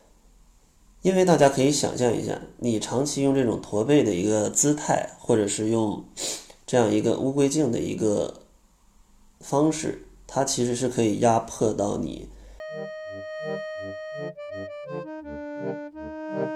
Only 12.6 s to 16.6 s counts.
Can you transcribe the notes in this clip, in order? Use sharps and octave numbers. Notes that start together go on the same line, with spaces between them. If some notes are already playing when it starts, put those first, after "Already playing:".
Already playing: D#5
D#3 G3
G2
D#3 G3
G2
D3 F3
D5
G2 D#5
D5
D3 F3 C5
D#4
D2 D4
C3 D#3 G3
D2 D#4
C3 D#3 G3